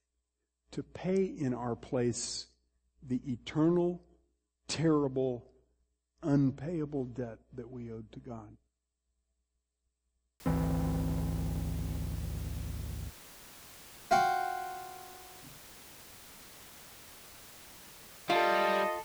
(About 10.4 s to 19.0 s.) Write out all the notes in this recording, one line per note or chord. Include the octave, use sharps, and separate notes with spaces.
G#1 D2 E3 C4
F4 F#4 F#5 G5
G3 F4 A4 D#5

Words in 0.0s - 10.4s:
To pay in our place the eternal, terrible, unpayable debt that we owed to God.